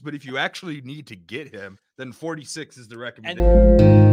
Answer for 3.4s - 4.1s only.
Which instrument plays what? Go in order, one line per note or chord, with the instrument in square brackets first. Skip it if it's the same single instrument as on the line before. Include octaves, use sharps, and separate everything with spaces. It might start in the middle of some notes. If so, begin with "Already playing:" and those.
Already playing: [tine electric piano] G#1 [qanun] F3
[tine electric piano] G#3
[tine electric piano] G#2 [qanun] D#3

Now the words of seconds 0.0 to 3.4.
But if you actually need to get him, then 46 is the recommendation.